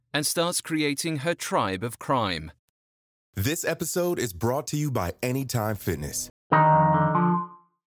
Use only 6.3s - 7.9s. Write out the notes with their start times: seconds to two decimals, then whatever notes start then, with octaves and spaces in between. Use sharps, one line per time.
6.52 D3 D#3 D#4
6.73 F2
6.94 D3
7.15 F3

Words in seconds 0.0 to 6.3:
and starts creating her tribe of crime. This episode is brought to you by Anytime Fitness.